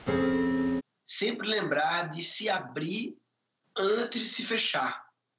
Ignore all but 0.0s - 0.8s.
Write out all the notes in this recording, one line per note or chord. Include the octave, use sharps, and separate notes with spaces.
F2 C#3 C4 G#4 C5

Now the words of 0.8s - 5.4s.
sempre lembrar de se abrir antes de se fechar.